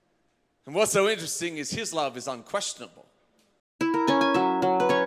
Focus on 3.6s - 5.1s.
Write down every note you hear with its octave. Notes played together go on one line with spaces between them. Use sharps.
E4
A#4
C#4 G#5
G#5
F#3 E5
F#3
B4
C#4 C#5